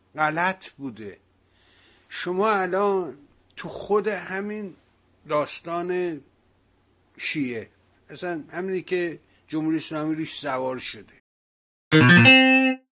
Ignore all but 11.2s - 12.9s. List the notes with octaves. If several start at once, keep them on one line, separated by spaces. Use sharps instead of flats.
D#3
B2
F3
A#2
C4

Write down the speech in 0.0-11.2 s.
غلط بوده. شما الان تو خود همین داستان شیعه اصلا همینی که جمهوری اسلامی ریش سوار شده.